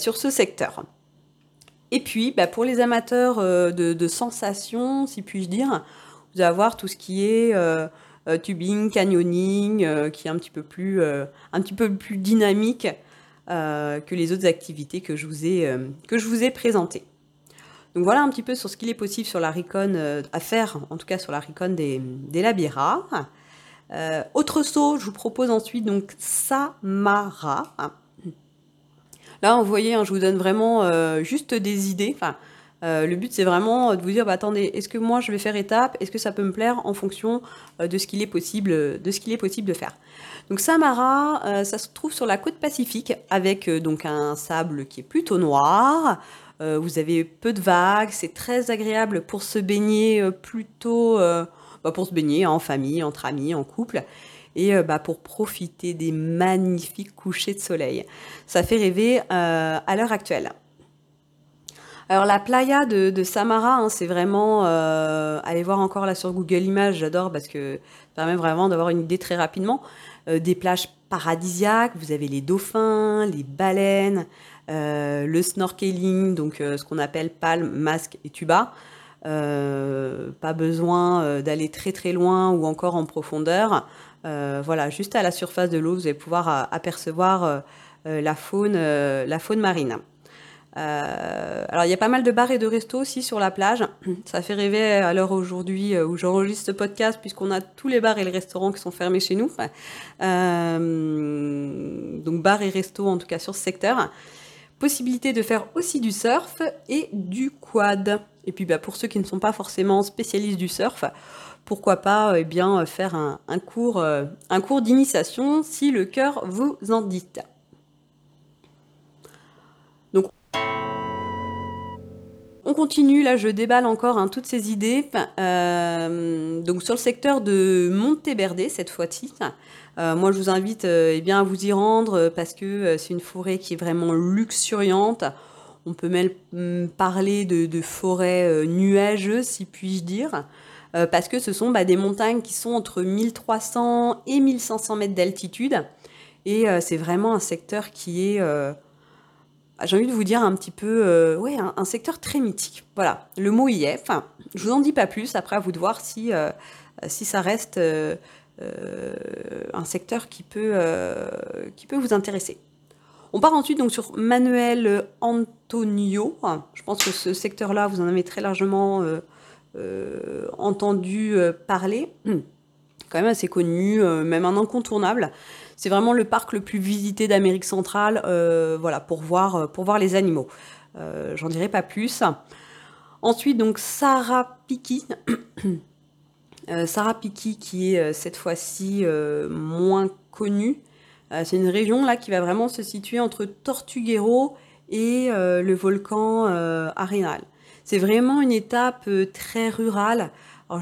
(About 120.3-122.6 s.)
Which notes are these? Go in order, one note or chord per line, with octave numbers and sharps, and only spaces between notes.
F#1 A2 C4 C#5 B5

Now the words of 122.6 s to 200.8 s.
on continue, là je déballe encore hein, toutes ces idées. Euh, donc sur le secteur de Monteverde cette fois-ci, euh, moi je vous invite euh, eh bien, à vous y rendre parce que c'est une forêt qui est vraiment luxuriante. On peut même mm, parler de, forêt nuageuse si puis-je dire. parce que ce sont bah, des montagnes qui sont entre 1300 et 1500 mètres d'altitude. Et c'est vraiment un secteur qui est j'ai envie de vous dire un petit peu, euh, ouais, un, secteur très mythique. Voilà, le mot y est. Enfin, je vous en dis pas plus. Après, à vous de voir si, euh, si ça reste euh, un secteur qui peut, qui peut vous intéresser. On part ensuite donc sur Manuel Antonio. Je pense que ce secteur-là, vous en avez très largement entendu parler. Quand même assez connu, même un incontournable. C'est vraiment le parc le plus visité d'Amérique centrale, euh, voilà, pour voir, euh, pour voir les animaux. Euh, j'en dirai pas plus. Ensuite, donc Sarapiki. Sarapiki qui est cette fois-ci moins connue. c'est une région là qui va vraiment se situer entre Tortuguero et le volcan Arenal. C'est vraiment une étape très rurale. Alors